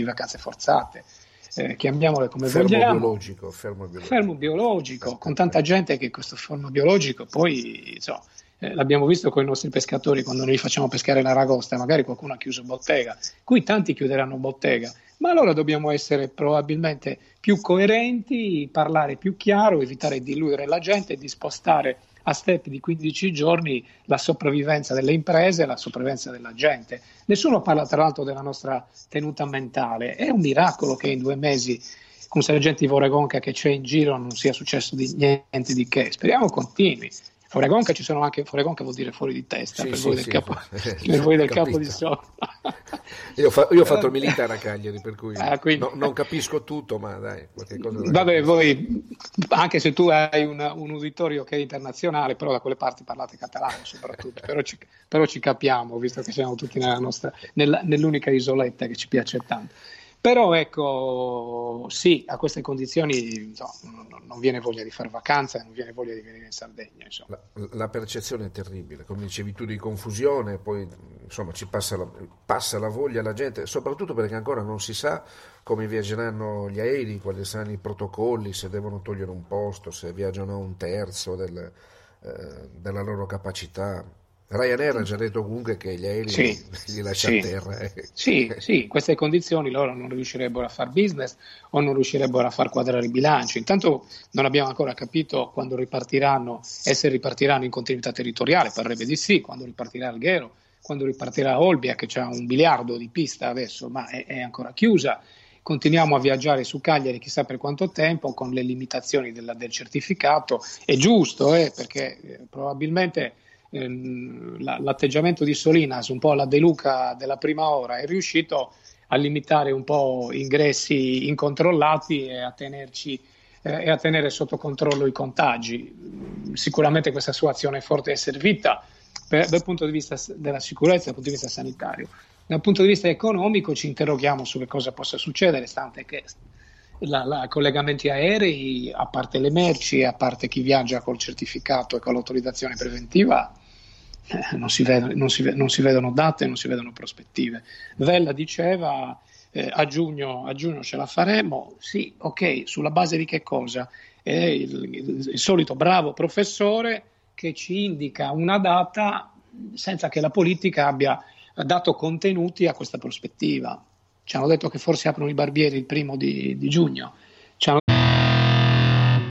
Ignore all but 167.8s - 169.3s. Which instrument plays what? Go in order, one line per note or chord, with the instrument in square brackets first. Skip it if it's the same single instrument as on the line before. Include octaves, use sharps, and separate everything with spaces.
[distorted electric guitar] B2 E4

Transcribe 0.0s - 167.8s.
vacanze forzate. Eh, chiamiamole come fermo vogliamo. Biologico, fermo biologico. Fermo biologico, con tanta gente che questo fermo biologico poi insomma, eh, l'abbiamo visto con i nostri pescatori quando noi facciamo pescare l'aragosta, magari qualcuno ha chiuso bottega, qui tanti chiuderanno bottega ma allora dobbiamo essere probabilmente più coerenti, parlare più chiaro, evitare di illudere la gente e di spostare a step di 15 giorni la sopravvivenza delle imprese e la sopravvivenza della gente. Nessuno parla tra l'altro della nostra tenuta mentale, è un miracolo che in due mesi con sergenti Voregonca che c'è in giro non sia successo di niente di che, speriamo continui. Foregonca ci sono anche Foregonca vuol dire fuori di testa sì, per, sì, voi, del sì, capo, per voi del capo di sopra. io, fa, io, ho fatto il militare a Cagliari, per cui ah, quindi... no, non capisco tutto, ma dai, qualche cosa. Vabbè, voi, anche se tu hai una, un uditorio che è internazionale, però da quelle parti parlate catalano soprattutto, però ci, però ci capiamo, visto che siamo tutti nella nostra, nella, nell'unica isoletta che ci piace tanto. Però ecco, sì, a queste condizioni no, non viene voglia di fare vacanza, non viene voglia di venire in Sardegna. La, la, percezione è terribile, come dicevi tu, di confusione, poi insomma ci passa la, passa la voglia alla gente, soprattutto perché ancora non si sa come viaggeranno gli aerei, quali saranno i protocolli, se devono togliere un posto, se viaggiano a un terzo del, eh, della loro capacità. Ryanair ha già detto comunque che gli aerei sì, li lascia sì, a terra. Eh. Sì, sì, in queste condizioni loro non riuscirebbero a fare business o non riuscirebbero a far quadrare i bilanci. Intanto non abbiamo ancora capito quando ripartiranno e se ripartiranno in continuità territoriale, parrebbe di sì, quando ripartirà Alghero, quando ripartirà Olbia che ha un biliardo di pista adesso ma è, è ancora chiusa continuiamo a viaggiare su Cagliari chissà per quanto tempo con le limitazioni della, del certificato. È giusto, eh, perché eh, probabilmente l'atteggiamento di Solinas, un po' la deluca della prima ora, è riuscito a limitare un po' ingressi incontrollati e a tenerci eh, e a tenere sotto controllo i contagi. Sicuramente questa sua azione forte è servita per, dal punto di vista della sicurezza, dal punto di vista sanitario. Dal punto di vista economico ci interroghiamo su che cosa possa succedere, stante che la, la, collegamenti aerei, a parte le merci, a parte chi viaggia col certificato e con l'autorizzazione preventiva, eh, non, si vedono, non, si, non, si vedono, date, non si vedono prospettive. Vella diceva eh, a, giugno, a, giugno, ce la faremo, sì, ok, sulla base di che cosa? È il, il, il solito bravo professore che ci indica una data senza che la politica abbia dato contenuti a questa prospettiva. Ci hanno detto che forse aprono i barbieri il primo di, di giugno, ci hanno